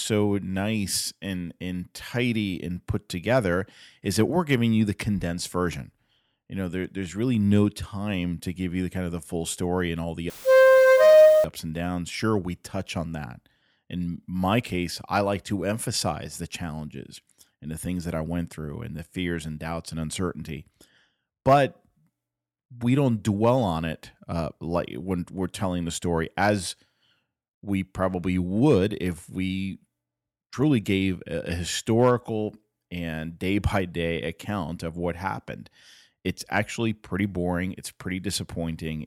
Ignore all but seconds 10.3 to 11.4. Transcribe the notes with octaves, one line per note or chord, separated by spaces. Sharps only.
C5
D#5